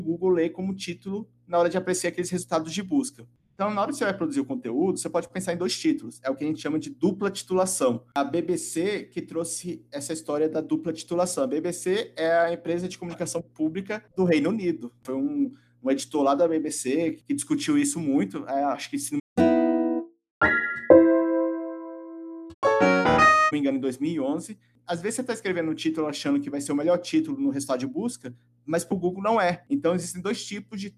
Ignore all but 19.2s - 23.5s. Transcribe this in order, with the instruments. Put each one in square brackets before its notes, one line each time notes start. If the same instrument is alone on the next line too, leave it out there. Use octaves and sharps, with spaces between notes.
[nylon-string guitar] B3 D#4 E4
[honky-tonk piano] F6 G#6 A#6 B6
E4 C5
[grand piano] A4 C#5 C#6
[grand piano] F#3 C#4 [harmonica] A#4
[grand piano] A#1 D#2 [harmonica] B4
[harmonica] D#5 [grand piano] A#6 D#7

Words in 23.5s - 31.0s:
me engano, em 2011. Às vezes você está escrevendo um título achando que vai ser o melhor título no resultado de busca, mas para o Google não é. Então, existem dois tipos de